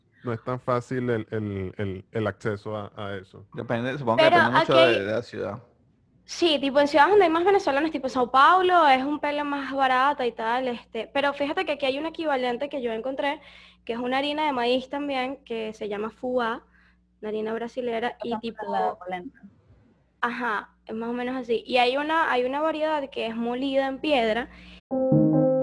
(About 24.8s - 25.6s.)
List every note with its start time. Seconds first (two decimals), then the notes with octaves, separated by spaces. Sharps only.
24.91 C4
25.12 D#3
25.33 C4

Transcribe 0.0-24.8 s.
no es tan fácil el, el- el- el acceso a, a eso. Depende, supongo que depende mucho aquí- de, de la ciudad. Sí, tipo en ciudades donde hay más venezolanos, tipo Sao Paulo, es un pelo más barata y tal, este, pero fíjate que aquí hay un equivalente que yo encontré, que es una harina de maíz también, que se llama fubá, una harina brasilera, y tipo, ajá, es más o menos así. Y hay una, hay una variedad que es molida en piedra,